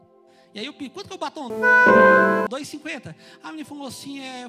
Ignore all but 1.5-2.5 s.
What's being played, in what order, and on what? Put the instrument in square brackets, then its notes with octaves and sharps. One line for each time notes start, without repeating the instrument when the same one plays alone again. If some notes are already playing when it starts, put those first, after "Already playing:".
Already playing: [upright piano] A3
[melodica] B4
[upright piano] G3 A3 [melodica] C5
[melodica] E4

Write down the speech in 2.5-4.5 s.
2,50. A menina falou assim, é...